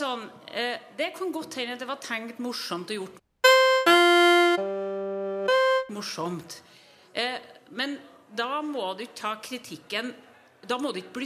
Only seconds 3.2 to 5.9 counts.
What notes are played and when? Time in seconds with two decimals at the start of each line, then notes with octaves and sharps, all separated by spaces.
3.44 C5
3.87 F4
4.57 G3
5.48 C5